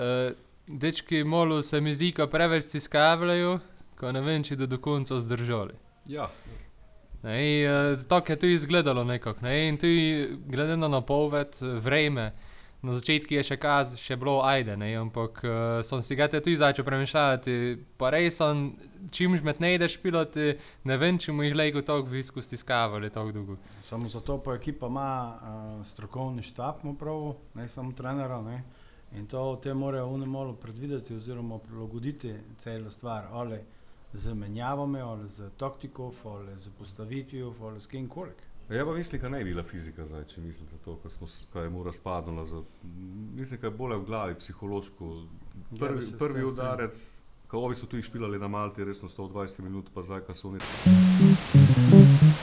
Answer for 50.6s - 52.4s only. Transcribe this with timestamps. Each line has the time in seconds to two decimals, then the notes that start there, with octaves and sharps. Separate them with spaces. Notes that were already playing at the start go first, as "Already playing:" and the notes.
50.86 G2 F#3
51.20 D#3 G3
51.54 G2 C#3
51.69 C3
51.77 B2
51.88 D#3 G3
51.99 C#3
52.22 D#3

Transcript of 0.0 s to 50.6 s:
dečki, molo se mi zdi, ko preveč stiskavljajo, ko ne vem, če da do konca zdržali. Ja, Ne, uh, tako je to izgledalo nekako. Ne, in tudi glede na napoved, eh, vreme. Na začetku je še, kaz, še bilo ajde, ne, ampak uh, sem si ga tudi začel premišljati. Pa res sem, čim žmet ne ideš piloti, ne vem, če mu jih lejko tako visko stiskavali tako dolgo. Samo zato pa ekipa ima uh, strokovni štab, prav, ne samo trenera. Ne? In to te morajo oni malo predvideti oziroma prilagoditi celo stvar, ali z menjavami, ali z taktiko, ali z postavitvijo, ali s kim kolik. Ja, pa mislim, da ne bi bila fizika zdaj, če mislite to, s- ko je mora spadnila. Za, mislim, da je bolje v glavi, psihološko. Ja, Prvi, s prvi udarec, ko ovi so tu špilali na Malti, resno 120 minut, pa zdaj, ko so oni